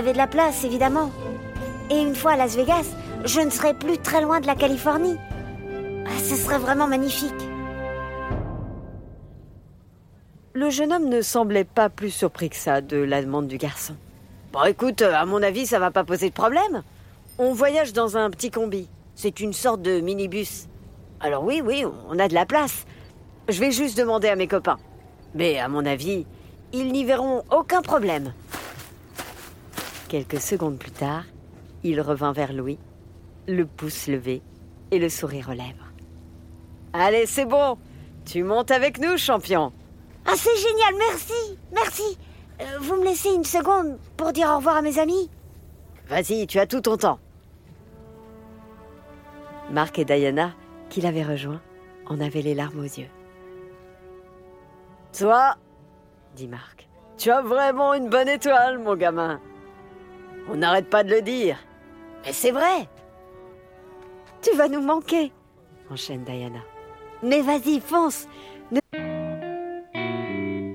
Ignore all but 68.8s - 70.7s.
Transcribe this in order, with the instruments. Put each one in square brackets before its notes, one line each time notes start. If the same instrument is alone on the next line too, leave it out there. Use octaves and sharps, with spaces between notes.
[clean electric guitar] E2 D#4
F4
[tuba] A#2 [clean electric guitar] E4 F#4
[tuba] G2